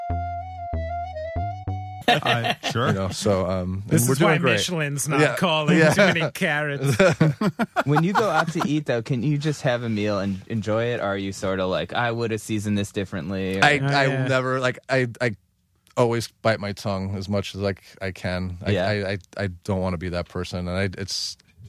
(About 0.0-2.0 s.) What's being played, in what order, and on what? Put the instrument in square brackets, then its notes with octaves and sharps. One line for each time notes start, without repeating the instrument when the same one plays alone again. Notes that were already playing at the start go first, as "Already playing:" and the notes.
Already playing: [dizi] F5
[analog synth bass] F2
[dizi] F#5
F5
[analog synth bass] E2 [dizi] E5
[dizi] F5
F#5
D#5
E5
[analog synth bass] F2 [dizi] F5
[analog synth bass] G#2
[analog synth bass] G2 [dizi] F#5
[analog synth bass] G2 [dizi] F#5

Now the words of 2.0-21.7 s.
Uh, sure. You know, so um, and this we're is doing why great. Michelin's not Yeah. calling Yeah. too many carrots. when you go out to eat, though, can you just have a meal and enjoy it? Or are you sort of like, I would have seasoned this differently? Or- I Oh, I yeah. never like I I always bite my tongue as much as like I can. I Yeah. I, I, I don't want to be that person, and I it's